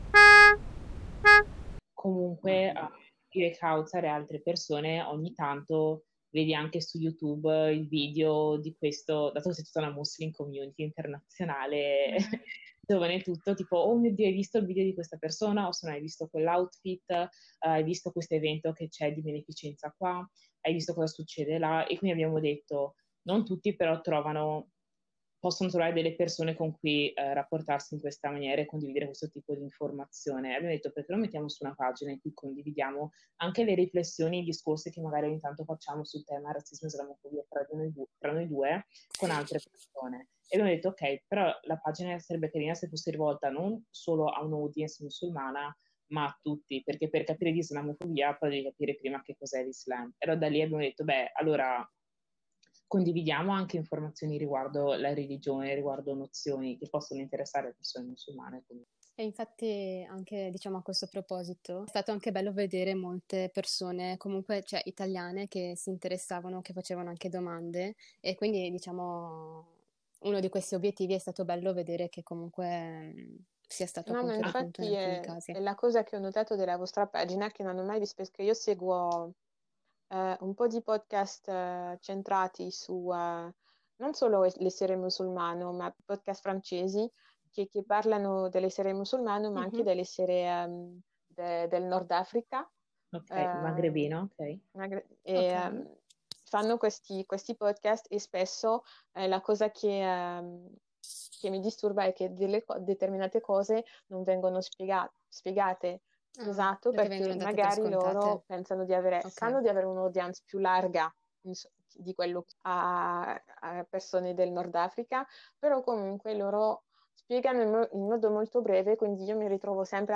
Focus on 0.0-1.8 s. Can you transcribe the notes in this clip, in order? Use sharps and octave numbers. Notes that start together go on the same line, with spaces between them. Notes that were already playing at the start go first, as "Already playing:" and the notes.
G#4
G#4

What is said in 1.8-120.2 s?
comunque eh, io e Kautsar e altre persone ogni tanto vedi anche su YouTube il video di questo, dato che sei tutta una Muslim community internazionale, giovane e tutto, tipo, oh mio Dio, hai visto il video di questa persona? O se no hai visto quell'outfit, eh, hai visto questo evento che c'è di beneficenza qua, hai visto cosa succede là? E quindi abbiamo detto, non tutti però trovano possono trovare delle persone con cui eh, rapportarsi in questa maniera e condividere questo tipo di informazione. Abbiamo detto perché lo mettiamo su una pagina in cui condividiamo anche le riflessioni i discorsi che magari ogni tanto facciamo sul tema razzismo e islamofobia tra noi, du- tra noi due con altre persone. E abbiamo detto ok, però la pagina sarebbe carina se fosse rivolta non solo a un'audience musulmana, ma a tutti, perché per capire di islamofobia poi devi capire prima che cos'è l'Islam. E allora da lì abbiamo detto, beh, allora condividiamo anche informazioni riguardo la religione, riguardo nozioni che possono interessare le persone musulmane. E infatti anche diciamo a questo proposito è stato anche bello vedere molte persone comunque cioè italiane che si interessavano, che facevano anche domande e quindi diciamo uno di questi obiettivi è stato bello vedere che comunque sia stato No, infatti in alcuni è, casi. è la cosa che ho notato della vostra pagina che non ho mai visto, perché io seguo eh, un po' di podcast eh, centrati su eh, non solo l'essere musulmano, ma podcast francesi che, che parlano dell'essere musulmano, ma anche Mhm. dell'essere ehm, de- del Nord Africa. Ok, Eh, magrebino, ok. magre- e, Ok. ehm, fanno questi, questi podcast e spesso eh, la cosa che, ehm, che mi disturba è che delle determinate cose non vengono spiega- spiegate. Esatto, perché perché magari loro pensano di avere, Ok. sanno di avere un'audience più larga di quello a, a persone del Nord Africa, però comunque loro spiegano in, mo- in modo molto breve, quindi io mi ritrovo sempre